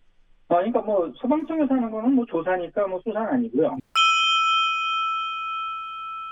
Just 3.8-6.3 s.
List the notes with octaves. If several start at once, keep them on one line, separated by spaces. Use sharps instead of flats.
E6 D#7 G7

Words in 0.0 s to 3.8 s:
아, 그러니까 뭐 소방청에서 하는 거는 뭐 조사니까 뭐 수사는 아니고요.